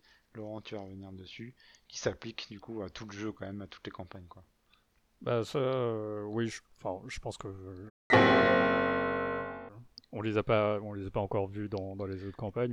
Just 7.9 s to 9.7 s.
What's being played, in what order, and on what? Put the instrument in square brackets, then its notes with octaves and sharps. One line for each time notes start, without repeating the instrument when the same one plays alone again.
[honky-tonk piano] F#1 C4 A#6 B6